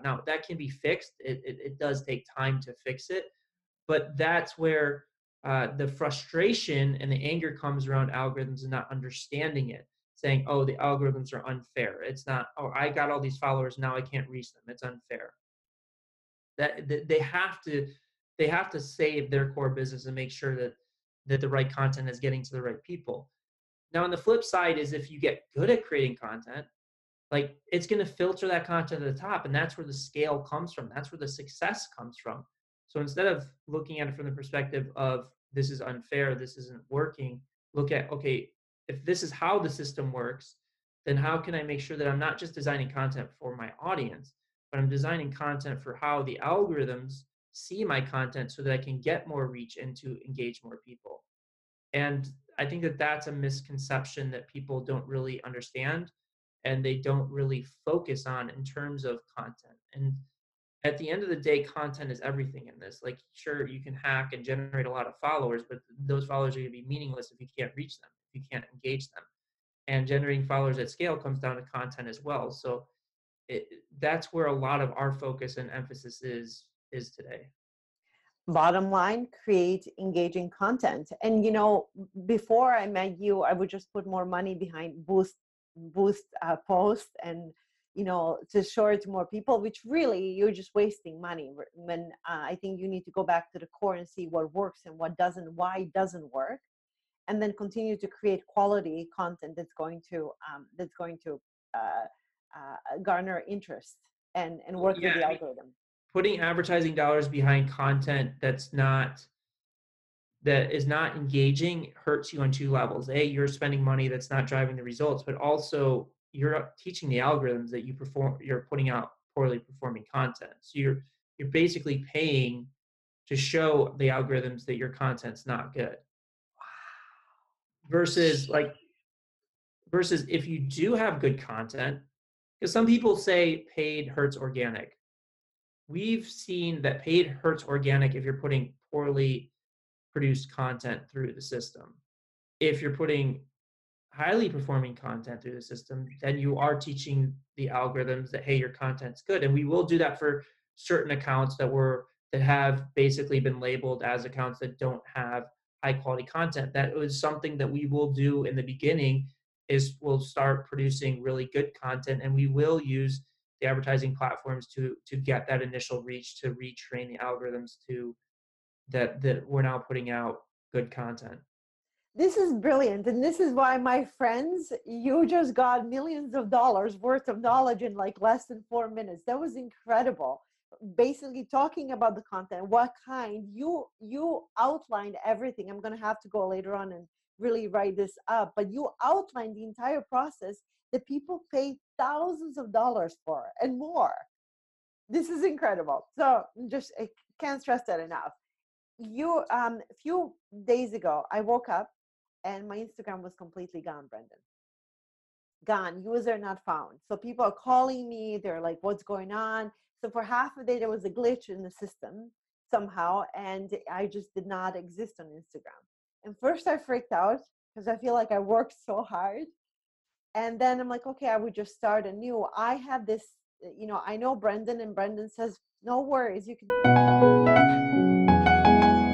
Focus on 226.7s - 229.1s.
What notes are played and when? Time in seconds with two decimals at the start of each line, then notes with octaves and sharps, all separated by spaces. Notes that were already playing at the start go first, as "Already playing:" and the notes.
Already playing: B4
226.84 B2 F#5
226.96 G#5
227.08 F#5
227.20 B3 G#4 B4
227.46 E5
227.56 C#3 F#5
227.93 F#3 C#4
228.28 E2 G#5
228.46 F#5
228.64 E3 G#3 B3 G#5
228.82 G#5